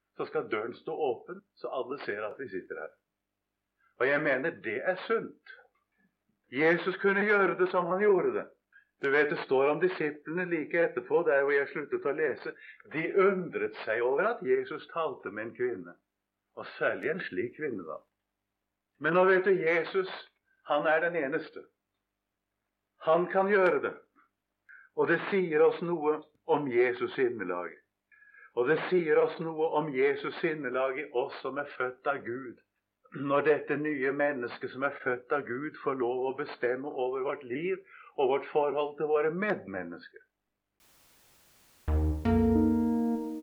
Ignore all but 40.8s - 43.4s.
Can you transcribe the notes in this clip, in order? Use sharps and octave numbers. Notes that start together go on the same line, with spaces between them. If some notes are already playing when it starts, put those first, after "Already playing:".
D#2
B1 F2 A#3 A4
D#4